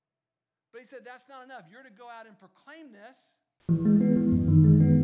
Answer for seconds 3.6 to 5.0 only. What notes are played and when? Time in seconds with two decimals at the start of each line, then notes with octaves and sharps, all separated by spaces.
3.69 E3
3.85 G#3
4.01 B3
4.16 E3
4.32 F#2
4.48 D#3
4.64 G#3
4.80 B3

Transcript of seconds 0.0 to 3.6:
But he said, that's not enough. You're to go out and proclaim this,